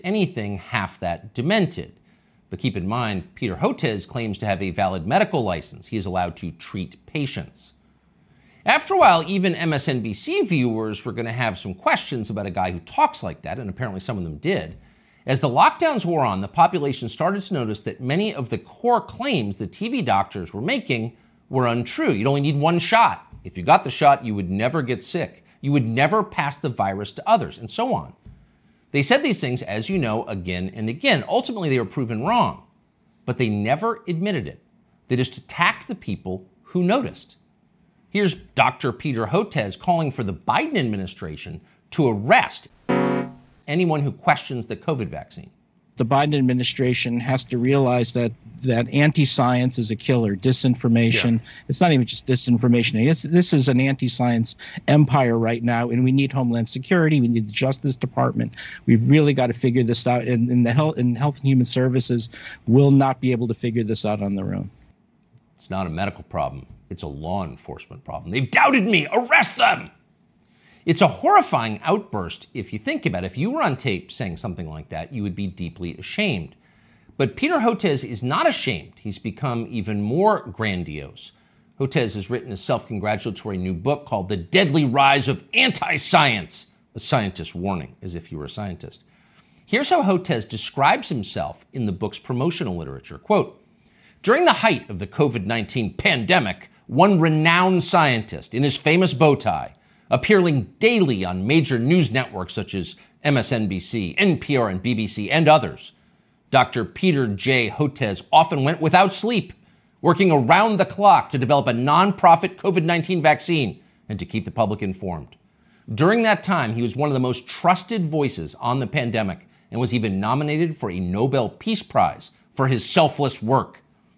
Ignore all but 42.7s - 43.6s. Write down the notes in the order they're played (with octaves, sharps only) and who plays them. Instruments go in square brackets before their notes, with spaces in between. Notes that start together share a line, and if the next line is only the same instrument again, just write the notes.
[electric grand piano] C#3 F#3 B3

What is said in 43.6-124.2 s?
anyone who questions the COVID vaccine. The Biden administration has to realize that that anti-science is a killer. Disinformation. Yeah. It's not even just disinformation. It's, this is an anti-science empire right now, and we need Homeland Security. We need the Justice Department. We've really got to figure this out. And, and the health and Health and Human Services will not be able to figure this out on their own. It's not a medical problem. It's a law enforcement problem. They've doubted me. Arrest them. It's a horrifying outburst if you think about it. If you were on tape saying something like that, you would be deeply ashamed. But Peter Hotez is not ashamed. He's become even more grandiose. Hotez has written a self congratulatory new book called The Deadly Rise of Anti Science, a scientist's warning, as if you were a scientist. Here's how Hotez describes himself in the book's promotional literature. Quote, During the height of the COVID 19 pandemic, one renowned scientist in his famous bow tie, appearing daily on major news networks such as MSNBC, NPR, and BBC, and others. Dr. Peter J. Hotez often went without sleep, working around the clock to develop a nonprofit COVID 19 vaccine and to keep the public informed. During that time, he was one of the most trusted voices on the pandemic and was even nominated for a Nobel Peace Prize for his selfless work.